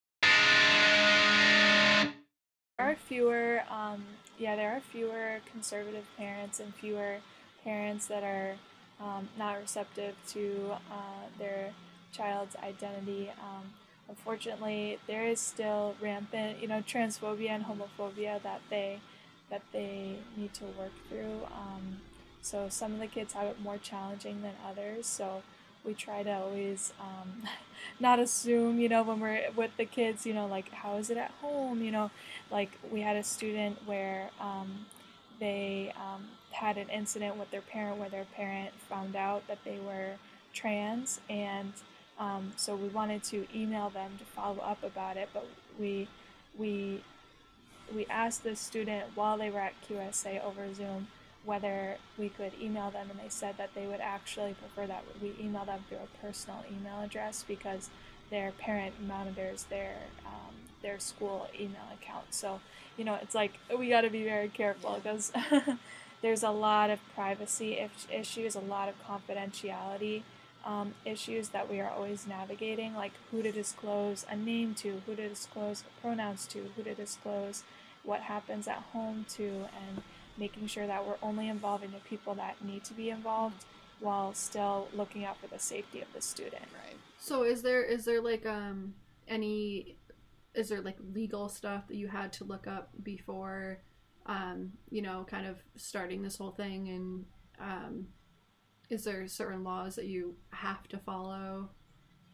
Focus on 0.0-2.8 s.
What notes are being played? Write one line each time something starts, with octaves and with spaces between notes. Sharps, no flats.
G#3 D4